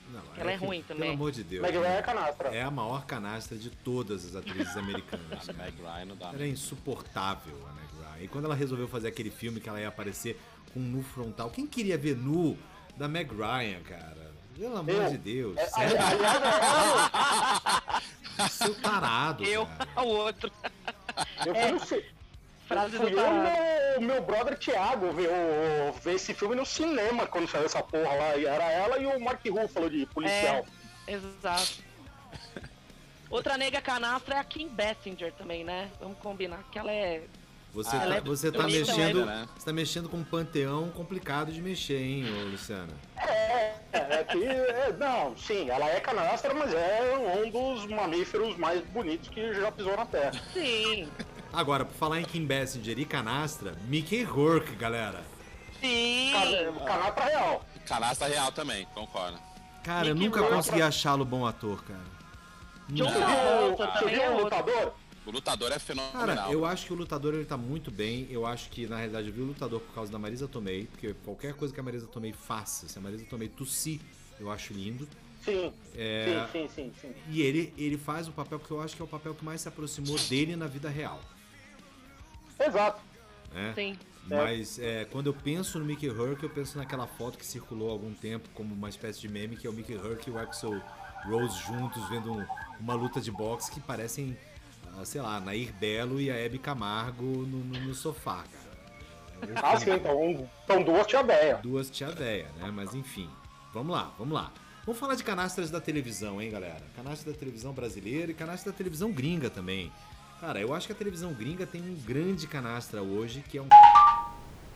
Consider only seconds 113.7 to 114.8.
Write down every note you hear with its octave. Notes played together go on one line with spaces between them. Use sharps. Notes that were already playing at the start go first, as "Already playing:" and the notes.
G#5
A#5
D6
A#5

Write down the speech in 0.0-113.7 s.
Não, Ela é que, ruim também. Pelo amor de Deus. Meg né? Ryan é canastra. É a maior canastra de todas as atrizes americanas. A Meg Ryan não dá. Era insuportável a Meg Ryan. E quando ela resolveu fazer aquele filme que ela ia aparecer com um nu frontal, quem queria ver nu da Meg Ryan, cara? Pelo amor Eu. de Deus. É, sério? aliás, é, Seu tarado, Eu, cara. o outro. eu fui no ci- Frase do eu tarado. meu, meu brother Thiago ver, o- ver esse filme no cinema quando saiu essa porra lá. E era ela e o Mark Ruffalo de policial. É, exato. Outra nega canastra é a Kim Basinger também, né? Vamos combinar que ela é. Você Ah, tá, ela é você tá mexendo. né? Você tá mexendo com um panteão complicado de mexer, hein, Luciana? É, é que. é, não, sim, ela é canastra, mas é um dos mamíferos mais bonitos que já pisou na Terra. Sim. Agora, por falar em Kim Basinger e canastra, Mickey Rourke, galera. Sim. Ca- Canastra real. Canastra real também, concordo. Cara, eu Mickey nunca Rourke. consegui achá-lo bom ator, cara. John Nunca. Travolta Você também viu é outro. lutador? O lutador é fenomenal. Cara, eu acho que o lutador ele tá muito bem. Eu acho que, na realidade, eu vi o lutador por causa da Marisa Tomei, porque qualquer coisa que a Marisa Tomei faça, se a Marisa Tomei tossir, eu acho lindo. Sim. É, Sim, sim, sim, sim. E ele, ele faz o papel que eu acho que é o papel que mais se aproximou dele na vida real. Exato. Né? Sim. Mas é, quando eu penso no Mickey Herc, eu penso naquela foto que circulou há algum tempo como uma espécie de meme, que é o Mickey Herc e o Axel Rose juntos vendo um- uma luta de boxe que parecem, ah, sei lá, Nair Belo e a Hebe Camargo no, no- no sofá, cara. Ah, sim, então, então duas tia véia. Duas tia véia, né? Mas enfim, vamos lá, vamos lá. Vamos falar de canastras da televisão, hein, galera? Canastra da televisão brasileira e canastra da televisão gringa também. Cara, eu acho que a televisão gringa tem um grande canastra hoje, que é um